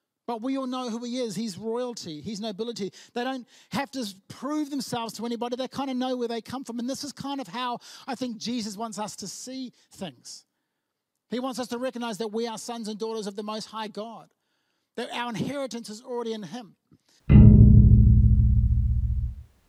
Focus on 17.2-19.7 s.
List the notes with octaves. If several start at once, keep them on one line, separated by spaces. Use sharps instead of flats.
D1 A#1 G#2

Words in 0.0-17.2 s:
But we all know who he is. He's royalty, he's nobility. They don't have to prove themselves to anybody, they kind of know where they come from. And this is kind of how I think Jesus wants us to see things. He wants us to recognize that we are sons and daughters of the Most High God, that our inheritance is already in Him.